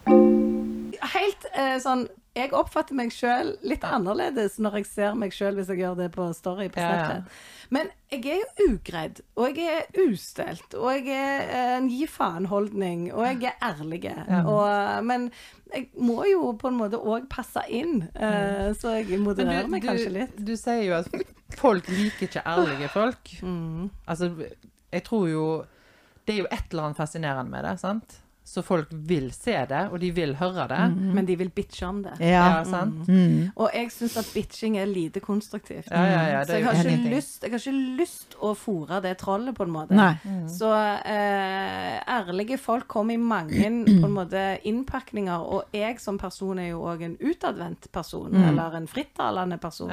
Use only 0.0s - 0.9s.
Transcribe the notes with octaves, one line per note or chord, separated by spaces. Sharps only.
A3 D4 F4 C5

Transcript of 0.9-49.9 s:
helt eh, sånn Jeg oppfatter meg sjøl litt annerledes når jeg ser meg sjøl hvis jeg gjør det på Story på Ja, ja. Snapchat. Men jeg er jo ugredd, og jeg er ustelt, og jeg er eh, en gi faen-holdning, og jeg er ærlig. Og, men jeg må jo på en måte òg passe inn, eh, så jeg modererer meg kanskje litt. du sier jo at folk liker ikke ærlige folk. Mm. Altså, jeg tror jo Det er jo et eller annet fascinerende med det, sant? Så folk vil se det, og de vil høre det. Men de vil bitche om det. Ja. Ja, sant? Mm. Og jeg syns at bitching er lite konstruktivt. Ja, ja, ja, så jeg har, ikke lyst, jeg har ikke lyst å fòre det trollet, på en måte. Nei. Så eh, ærlige folk kommer i mange på en måte innpakninger, og jeg som person er jo òg en utadvendt person, eller en frittalende person.